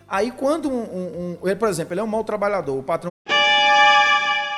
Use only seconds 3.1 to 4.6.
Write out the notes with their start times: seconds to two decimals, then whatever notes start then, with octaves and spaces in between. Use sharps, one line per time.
3.29 D5 G#5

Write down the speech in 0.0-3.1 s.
Aí quando um, um- um- ele, por exemplo, ele é um mau trabalhador, o patrão